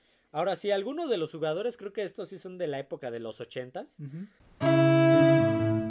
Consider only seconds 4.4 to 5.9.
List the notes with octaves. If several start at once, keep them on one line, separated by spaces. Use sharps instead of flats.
C#3 E4
D3
C#3
A2
A2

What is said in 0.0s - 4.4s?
Ahora sí, algunos de los jugadores, creo que estos sí son de la época de los ochentas, Ujú.